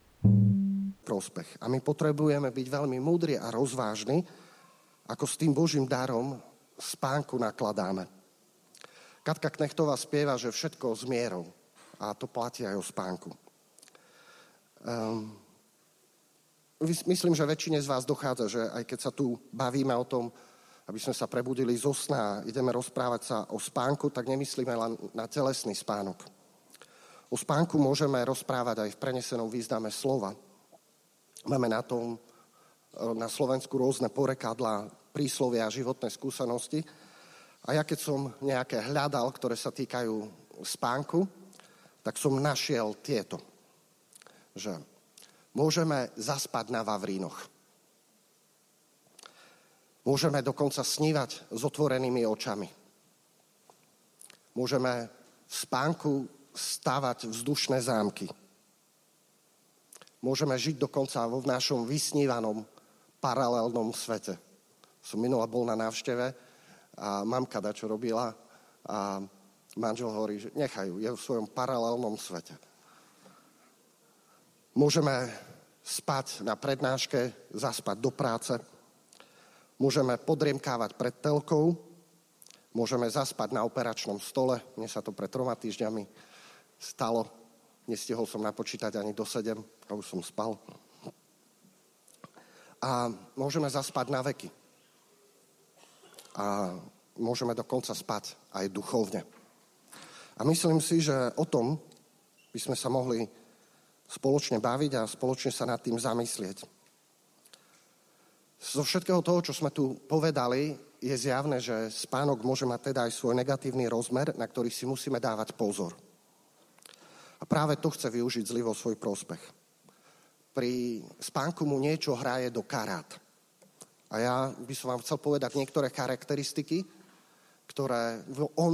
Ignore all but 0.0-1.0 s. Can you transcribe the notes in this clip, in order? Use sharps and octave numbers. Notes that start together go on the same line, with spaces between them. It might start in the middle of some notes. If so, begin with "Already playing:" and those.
A2 G3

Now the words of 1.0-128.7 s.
prospech. A my potrebujeme byť veľmi múdri a rozvážni, ako s tým Božím darom spánku nakladáme. Katka Knechtová spieva, že všetko s mierou. A to platí aj o spánku. Um, myslím, že väčšine z vás dochádza, že aj keď sa tu bavíme o tom, aby sme sa prebudili zo sna a ideme rozprávať sa o spánku, tak nemyslíme len na telesný spánok. O spánku môžeme rozprávať aj v prenesenom význame slova. Máme na tom na Slovensku rôzne porekadla, príslovia a životné skúsenosti. A ja keď som nejaké hľadal, ktoré sa týkajú spánku, tak som našiel tieto. Že môžeme zaspať na Vavrínoch. Môžeme dokonca snívať s otvorenými očami. Môžeme v spánku stavať vzdušné zámky. Môžeme žiť dokonca vo našom vysnívanom paralelnom svete. Som minula bol na návšteve a mamka čo robila a manžel hovorí, že nechajú, je v svojom paralelnom svete. Môžeme spať na prednáške, zaspať do práce, môžeme podriemkávať pred telkou, môžeme zaspať na operačnom stole, mne sa to pred troma týždňami stalo, nestihol som napočítať ani do sedem a už som spal. A môžeme zaspať na veky. A môžeme dokonca spať aj duchovne. A myslím si, že o tom by sme sa mohli spoločne baviť a spoločne sa nad tým zamyslieť. Zo všetkého toho, čo sme tu povedali, je zjavné, že spánok môže mať teda aj svoj negatívny rozmer, na ktorý si musíme dávať pozor. A práve to chce využiť zlivo svoj prospech. Pri spánku mu niečo hraje do karát. A ja by som vám chcel povedať niektoré charakteristiky, ktoré on